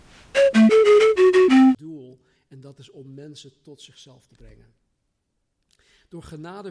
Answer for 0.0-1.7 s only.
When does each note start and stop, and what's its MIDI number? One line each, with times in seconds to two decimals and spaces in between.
0.36 0.47 73
0.54 0.69 57
0.70 0.83 69
0.85 0.98 68
1.00 1.11 69
1.17 1.29 66
1.33 1.49 66
1.49 1.69 60